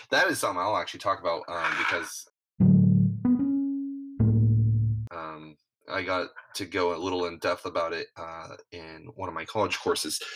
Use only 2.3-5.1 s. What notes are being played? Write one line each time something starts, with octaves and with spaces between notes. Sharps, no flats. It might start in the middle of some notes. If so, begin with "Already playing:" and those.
A2 D3 F#3 G#3
B3
C#4
C#2 A2 A#3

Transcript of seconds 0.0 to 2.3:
that is something I'll actually talk about um, because